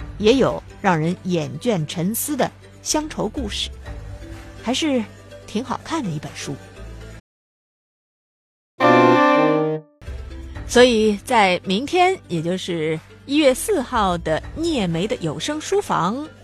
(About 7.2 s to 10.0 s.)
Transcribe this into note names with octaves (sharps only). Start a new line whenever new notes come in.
B2 C4 D4 F4 D5
D#3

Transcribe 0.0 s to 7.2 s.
也有让人眼倦沉思的。乡愁故事，还是挺好看的一本书。